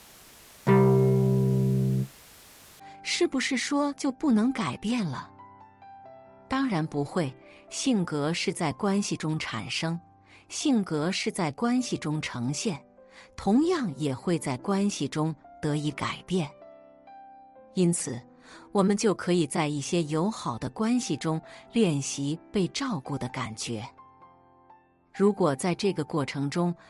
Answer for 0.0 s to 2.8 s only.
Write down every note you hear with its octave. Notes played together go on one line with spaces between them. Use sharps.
C2 G3